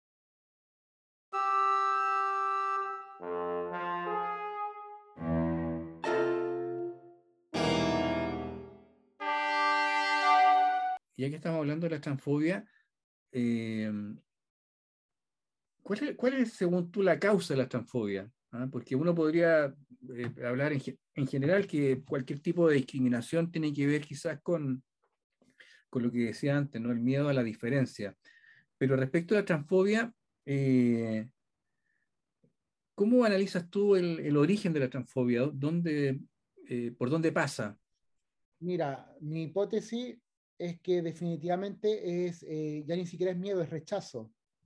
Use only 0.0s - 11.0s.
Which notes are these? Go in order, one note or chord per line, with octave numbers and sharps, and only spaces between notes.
G4 E6
F2
F3
G#4
E2
C3 F4 A4 D#5 A5
E1 C2 E3 A#3 D#4 G4
D4 G4
F#5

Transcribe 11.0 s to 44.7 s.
ya que estamos hablando de la transfobia, eh, ¿cuál, es, según tú, la causa de la transfobia? ¿Ah? Porque uno podría eh, hablar en, en, general que cualquier tipo de discriminación tiene que ver quizás con, con lo que decía antes, ¿no? el miedo a la diferencia. Pero respecto a la transfobia, eh, ¿cómo analizas tú el, origen de la transfobia? ¿Dónde, eh, ¿Por dónde pasa? Mira, mi hipótesis es que definitivamente es, eh, ya ni siquiera es miedo, es rechazo.